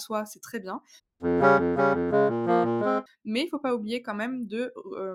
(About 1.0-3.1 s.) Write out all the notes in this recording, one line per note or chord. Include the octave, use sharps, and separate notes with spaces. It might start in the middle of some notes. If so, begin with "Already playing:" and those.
F2
C#3 G3 C#4
F2
C#3 G3 C#4
F2
C#3 G#3
A#2
F3 A#3
A#2
G#3 C4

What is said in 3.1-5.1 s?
Mais il faut pas oublier quand même de